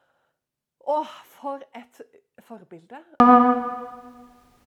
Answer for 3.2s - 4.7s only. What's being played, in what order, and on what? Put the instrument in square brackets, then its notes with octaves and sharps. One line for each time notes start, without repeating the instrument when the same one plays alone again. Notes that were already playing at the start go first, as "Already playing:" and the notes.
Already playing: [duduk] B3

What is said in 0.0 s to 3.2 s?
Å, for et forbilde.